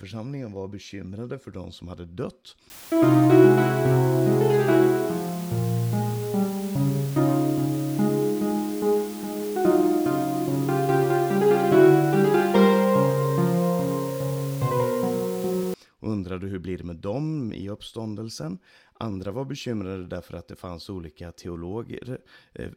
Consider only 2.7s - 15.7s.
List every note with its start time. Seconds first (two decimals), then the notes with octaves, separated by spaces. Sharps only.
2.92 E4
3.02 C3 D#4 F4
3.30 E4 F#4
3.44 G#3
3.57 E4 F#4
3.85 C3
4.26 G#3
4.41 A4
4.50 G#4
4.59 G4
4.68 G#3 E4 F#4
5.10 F3
5.51 A#2
5.93 G#3
6.34 G3
6.75 C#3
7.16 C#3 D#4 F4
7.57 C#3
7.99 G#3
8.41 G#3
8.82 G#3
9.23 G#3
9.56 F#4
9.65 F#3 D#4 F4
10.06 C#3 D#4 F4
10.47 C#3
10.68 F4 G4
10.89 C#3 F4 G4
11.10 F4 G4
11.30 G3 G4
11.41 G#4
11.51 F4 G4
11.63 F4
11.71 D3 E4 F#4
12.13 G3 G4
12.24 G#4
12.34 F4 G4
12.54 G3 A#4 C5
12.95 C#3
13.38 F3
13.79 C#3
14.20 C#3
14.61 B2 C5
14.71 B4
14.80 A#4 C5
15.03 F#3
15.44 F#3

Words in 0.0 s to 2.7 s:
församlingen var bekymrade för de som hade dött